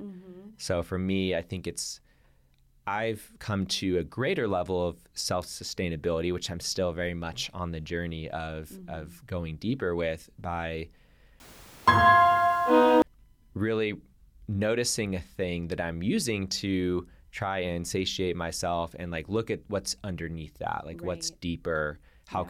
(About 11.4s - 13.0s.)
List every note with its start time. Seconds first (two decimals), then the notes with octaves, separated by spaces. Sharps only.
11.88 F5 C6 G#6
12.67 B3 D#4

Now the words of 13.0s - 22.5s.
really noticing a thing that I'm using to try and satiate myself and like look at what's underneath that, like right. what's deeper how yeah.